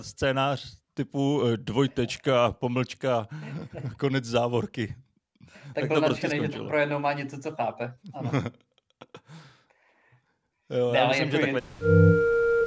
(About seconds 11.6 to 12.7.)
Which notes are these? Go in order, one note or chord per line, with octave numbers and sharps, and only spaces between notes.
G2 E3 A#4